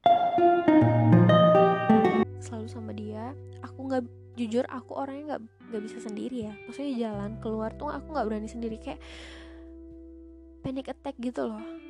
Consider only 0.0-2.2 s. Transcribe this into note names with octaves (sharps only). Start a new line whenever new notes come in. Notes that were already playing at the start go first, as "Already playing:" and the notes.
F5
F4
D#4
A#2
F3
D#5
G4
A3
F#4